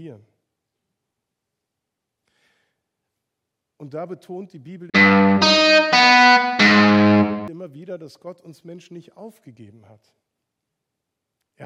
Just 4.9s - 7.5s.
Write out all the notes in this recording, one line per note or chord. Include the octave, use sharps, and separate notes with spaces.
G2
D#4
B3
G#2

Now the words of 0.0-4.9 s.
wir. Und da betont die Bibel